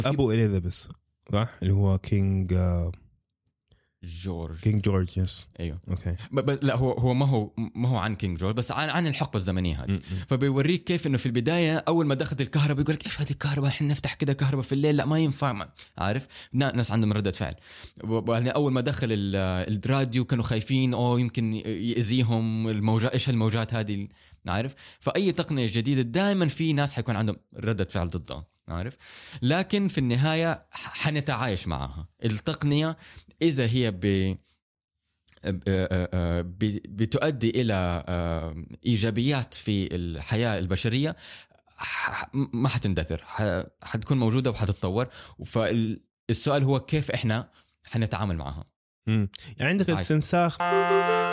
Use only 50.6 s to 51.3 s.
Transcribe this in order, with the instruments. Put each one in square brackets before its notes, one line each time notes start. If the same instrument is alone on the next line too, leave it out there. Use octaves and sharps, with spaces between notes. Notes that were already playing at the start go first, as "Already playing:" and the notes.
Already playing: [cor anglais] F3
[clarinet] G4
G4
A4